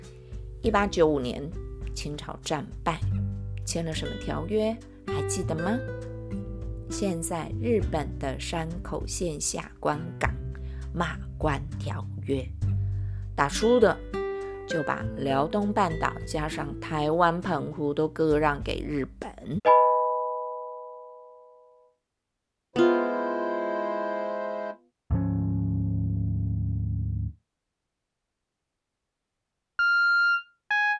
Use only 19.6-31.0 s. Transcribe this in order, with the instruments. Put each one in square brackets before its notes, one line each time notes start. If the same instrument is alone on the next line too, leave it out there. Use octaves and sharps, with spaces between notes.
[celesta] B4 D#5 G#5 B5
[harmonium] G#3 E4 C5 [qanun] B3 F4
[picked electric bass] D2 G#2 F3 C#4
[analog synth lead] F6
G#5